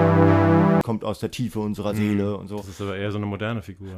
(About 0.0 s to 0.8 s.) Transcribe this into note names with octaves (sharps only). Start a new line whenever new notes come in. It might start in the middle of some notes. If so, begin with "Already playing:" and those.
Already playing: G2 E3
G2 E3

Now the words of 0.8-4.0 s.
kommt aus der Tiefe unserer Seele mhm. und so. Das ist aber eher so eine moderne Figur.